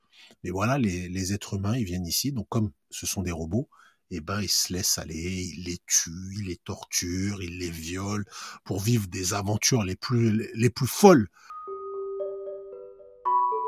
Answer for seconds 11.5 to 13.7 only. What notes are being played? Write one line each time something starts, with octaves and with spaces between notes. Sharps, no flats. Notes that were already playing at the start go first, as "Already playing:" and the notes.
Already playing: D#6
G4
G4
D5
D5
B4
D5
F#4 B5 C#6
A4